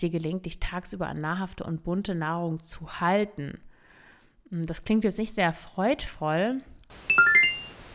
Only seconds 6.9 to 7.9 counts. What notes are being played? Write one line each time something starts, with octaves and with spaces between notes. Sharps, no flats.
E7
F6
A6
C7
F7